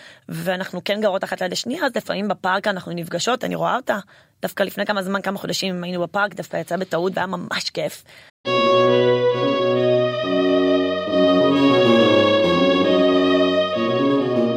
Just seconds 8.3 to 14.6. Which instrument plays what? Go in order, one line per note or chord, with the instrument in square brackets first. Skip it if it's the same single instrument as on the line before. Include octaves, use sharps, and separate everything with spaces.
[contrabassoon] B2 [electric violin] C#5
[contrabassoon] A#2
B2
[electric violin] B4
[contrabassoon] B2 [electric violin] C#5
[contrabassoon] C#3
B2
[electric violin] D#5
[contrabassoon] F#2
G#2
[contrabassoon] F#2 [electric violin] D#5
[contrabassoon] F#2
C#3
[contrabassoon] C#3 [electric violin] C#5
[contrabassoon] B2
A#2
G#2
[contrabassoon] F2 [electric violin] C#5
[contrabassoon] F#2
F#2
G#2
[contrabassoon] F#2 [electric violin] D#5
[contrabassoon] A#2 [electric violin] C#5
[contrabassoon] B2
C#3
C#3
[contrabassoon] B2 [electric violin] D#5
[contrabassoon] A#2